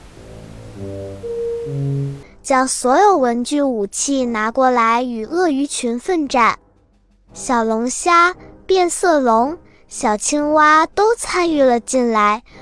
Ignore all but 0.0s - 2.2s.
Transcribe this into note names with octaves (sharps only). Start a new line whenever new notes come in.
A1
G2
A#4
C#3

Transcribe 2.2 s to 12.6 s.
将所有文具武器拿过来与鳄鱼群奋战，小龙虾、变色龙、小青蛙都参与了进来。